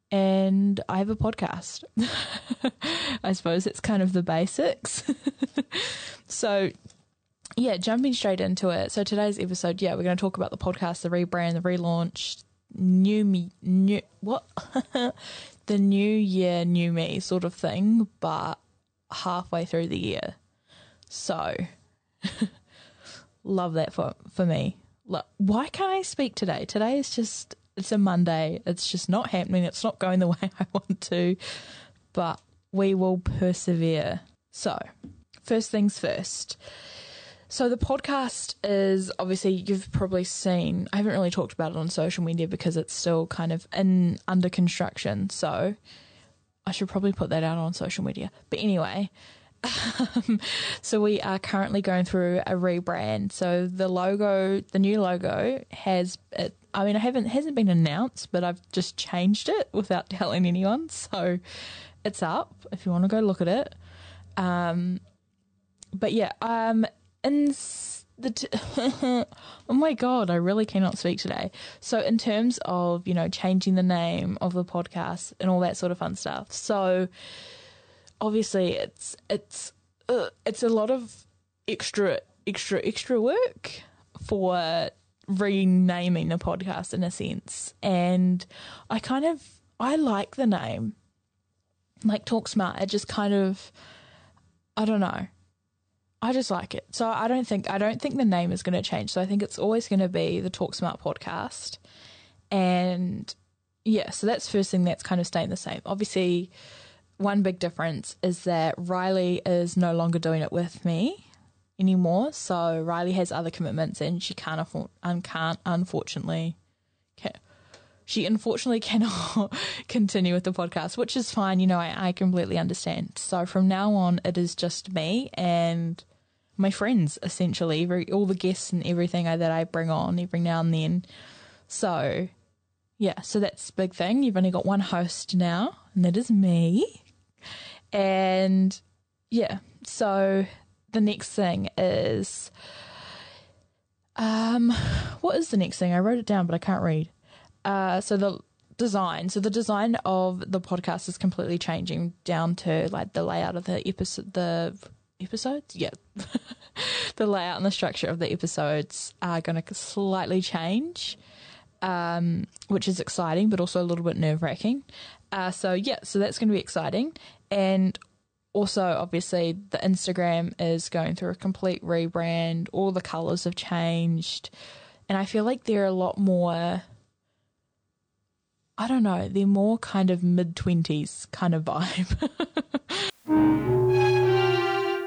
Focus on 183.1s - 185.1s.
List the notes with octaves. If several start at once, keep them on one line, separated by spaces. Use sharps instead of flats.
C#2 A#2 G#3 D#4
B2
G#5
F4 G4 F6